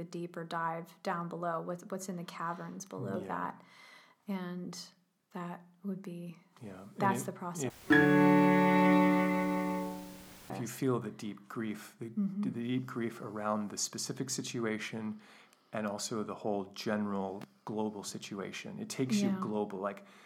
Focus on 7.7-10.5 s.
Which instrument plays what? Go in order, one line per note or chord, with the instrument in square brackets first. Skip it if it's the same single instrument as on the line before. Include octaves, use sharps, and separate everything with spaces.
[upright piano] D3 G#6 [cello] F#3 D4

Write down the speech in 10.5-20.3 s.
Mm-hmm. feel the deep grief, the, the deep grief around the specific situation, and also the whole general global situation, it takes you global. Like